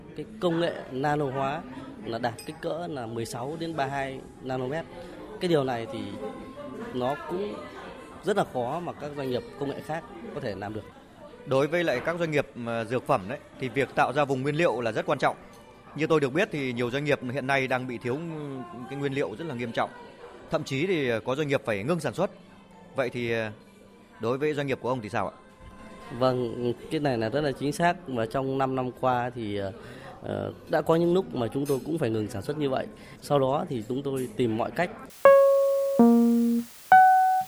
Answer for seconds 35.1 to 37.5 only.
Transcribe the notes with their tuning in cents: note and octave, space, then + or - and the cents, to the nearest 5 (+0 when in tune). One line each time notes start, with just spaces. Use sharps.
C#5 -10
A#3 +10
F#5 +25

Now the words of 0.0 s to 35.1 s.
cái công nghệ nano hóa là đạt kích cỡ là 16 đến 32 nanomet. Cái điều này thì nó cũng rất là khó mà các doanh nghiệp công nghệ khác có thể làm được. Đối với lại các doanh nghiệp dược phẩm đấy thì việc tạo ra vùng nguyên liệu là rất quan trọng. Như tôi được biết thì nhiều doanh nghiệp hiện nay đang bị thiếu cái nguyên liệu rất là nghiêm trọng. Thậm chí thì có doanh nghiệp phải ngưng sản xuất. Vậy thì đối với doanh nghiệp của ông thì sao ạ? Vâng, cái này là rất là chính xác và trong 5 năm qua thì uh, đã có những lúc mà chúng tôi cũng phải ngừng sản xuất như vậy. Sau đó thì chúng tôi tìm mọi cách